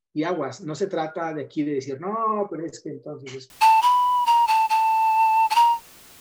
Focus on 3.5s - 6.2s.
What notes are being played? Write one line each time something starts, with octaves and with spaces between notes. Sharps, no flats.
A5
B5
A#5
A5
A5
A5
A#5